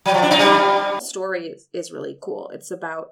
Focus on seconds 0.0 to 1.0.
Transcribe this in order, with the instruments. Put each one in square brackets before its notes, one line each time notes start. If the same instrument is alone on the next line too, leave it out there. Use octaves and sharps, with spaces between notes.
[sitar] F#3
F3
D4
D#4
G3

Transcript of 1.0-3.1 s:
story is is really cool. It's about